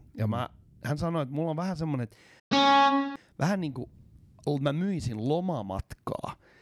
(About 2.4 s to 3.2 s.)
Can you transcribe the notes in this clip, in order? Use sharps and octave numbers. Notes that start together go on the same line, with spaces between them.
C#4